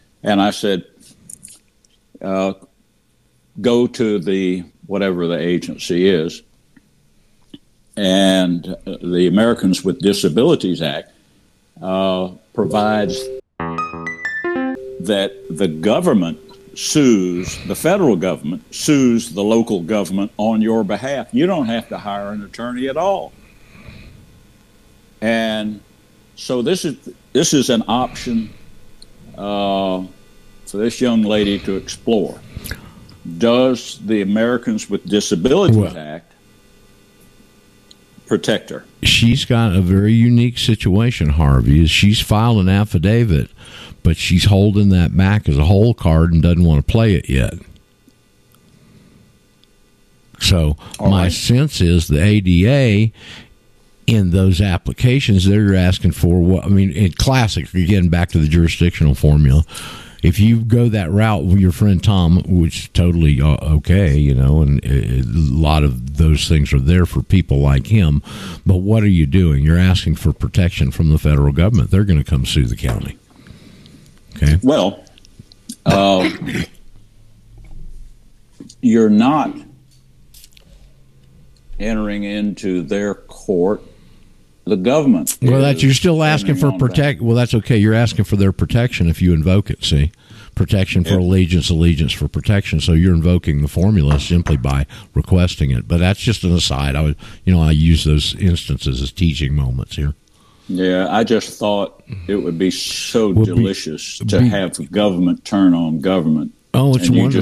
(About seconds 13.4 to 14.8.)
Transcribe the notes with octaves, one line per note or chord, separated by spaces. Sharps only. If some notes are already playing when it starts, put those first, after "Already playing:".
E2
D#6
E2
B6
A6
F4
C4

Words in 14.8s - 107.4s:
that the government sues the federal government sues the local government on your behalf. You don't have to hire an attorney at all. And so this is this is an option uh, for this young lady to explore. Does the Americans with Disabilities Well- Act protect her? She's got a very unique situation, Harvey. Is she's filed an affidavit but she's holding that back as a hole card and doesn't want to play it yet. So All my right. sense is the ADA in those applications they're asking for what I mean in classic again back to the jurisdictional formula. If you go that route with your friend Tom, which is totally uh, okay, you know, and uh, a lot of those things are there for people like him. But what are you doing? You're asking for protection from the federal government. They're going to come sue the county. Okay. Well, uh, you're not entering into their court. The government. Well, that you're still asking for on that. protect. Well, that's okay. You're asking for their protection if you invoke it. See, protection for Yeah. allegiance, allegiance for protection. So you're invoking the formula simply by requesting it. But that's just an aside. I would, you know, I use those instances as teaching moments here. Yeah, I just thought it would be so Would be- delicious to be- have government turn on government, Oh, it's and you wonderful.